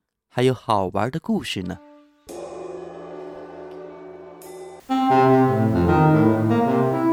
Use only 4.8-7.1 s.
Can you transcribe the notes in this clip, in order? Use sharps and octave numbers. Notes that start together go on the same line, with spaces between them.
C4
C3
C3
A2
F2
D#3
A2
A2
A#3
C3
E4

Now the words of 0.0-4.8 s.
还有好玩的故事呢。